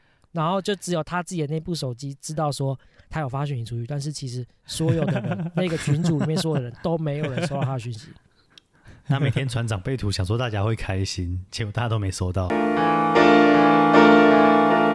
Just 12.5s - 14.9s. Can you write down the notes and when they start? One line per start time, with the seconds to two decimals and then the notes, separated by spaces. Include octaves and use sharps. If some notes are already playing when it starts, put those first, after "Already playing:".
Already playing: E3 A3 D4 F4 A#4
12.77 E3
13.15 A3 D4 F4 A#4
13.54 E3
13.93 A3 D4 F4 A#4
14.31 E3
14.70 A3 D4 F4 A#4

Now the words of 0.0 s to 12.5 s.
然后就只有他自己的那部手机知道说他有发讯息出去，但是其实所有的人 那个群组里面所有的人都没有人收到他的讯息。他每天传长辈图，想说大家会开心， 结果大家都没收到。